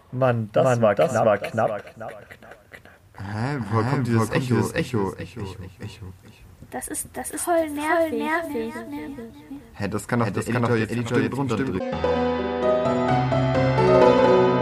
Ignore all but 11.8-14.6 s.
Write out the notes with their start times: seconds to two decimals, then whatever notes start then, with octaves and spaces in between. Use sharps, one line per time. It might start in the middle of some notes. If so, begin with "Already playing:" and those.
Already playing: B3 C5
11.92 E2
12.04 B4
12.15 B3
12.39 G3
12.62 G3 D#5
12.85 B2 E5
13.08 C2 F#5
13.31 C2 E5
13.54 C2 C5
13.78 F#3 A4
13.87 D#5
13.94 C5
14.01 B2 B4
14.18 C5
14.24 F#3 B4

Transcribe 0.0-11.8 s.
Mann, das, war, das war knapp. Hä, woher kommt dieses Echo? Dieses Echo, Echo, Echo, Echo. Das ist, das ist voll nervig. nervig. Hä, das kann doch, das kann doch der Editor jetzt runterdrehen.